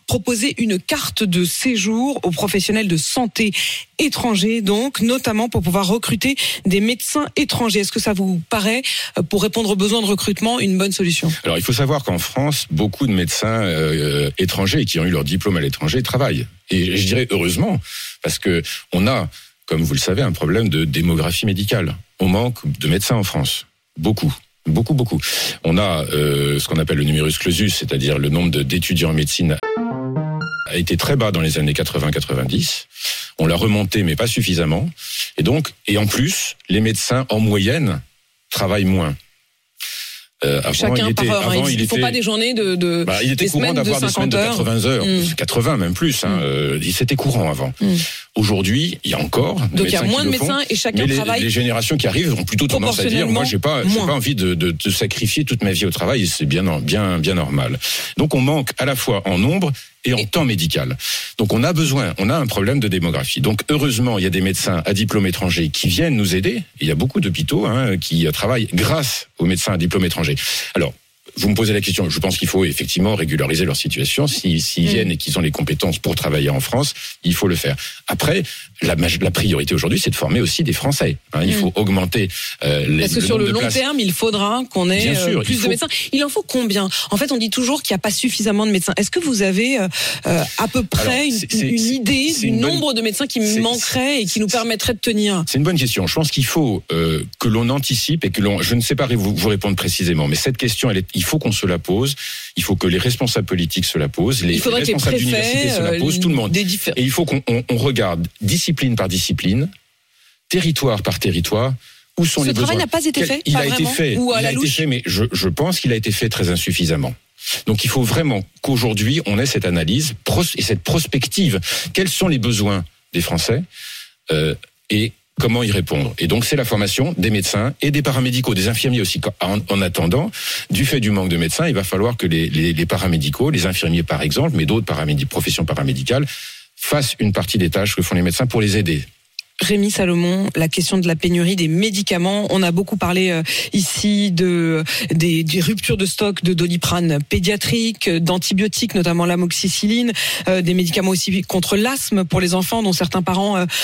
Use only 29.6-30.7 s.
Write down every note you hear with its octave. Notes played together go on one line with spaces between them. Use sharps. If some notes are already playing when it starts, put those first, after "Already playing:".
A4
A#3
C3
D#3
F6